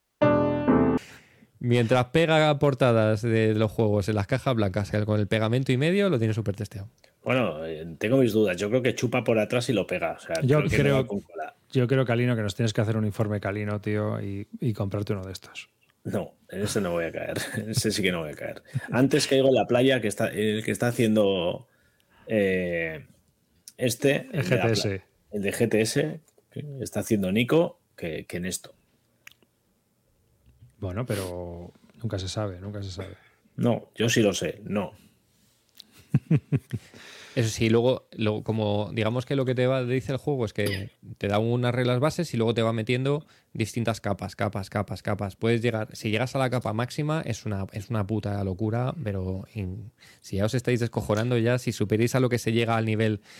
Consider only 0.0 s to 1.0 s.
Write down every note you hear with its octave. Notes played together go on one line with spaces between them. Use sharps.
E2 B2 G#3 D4
E2 C3 E3 A3 C4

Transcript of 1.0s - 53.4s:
Mientras pega portadas de los juegos en las cajas blancas con el pegamento y medio, lo tiene súper testeado. Bueno, eh, tengo mis dudas. Yo creo que chupa por atrás y lo pega. O sea, Yo que creo- no cola. Yo creo, Calino, que nos tienes que hacer un informe Calino, tío, y, y comprarte uno de estos. No, en ese no voy a caer. En ese sí que no voy a caer. Antes caigo en la playa que está, el que está haciendo eh, este, El de la GTS. pla- el de GTS, que está haciendo Nico, que, que en esto. Bueno, pero nunca se sabe, nunca se sabe. No, yo sí lo sé. No. Eso sí, luego, luego, como digamos que lo que te va, dice el juego es que te da unas reglas bases y luego te va metiendo distintas capas, capas, capas, capas. Puedes llegar, si llegas a la capa máxima es una, es una puta locura, pero in- si ya os estáis descojonando ya, si superéis a lo que se llega al nivel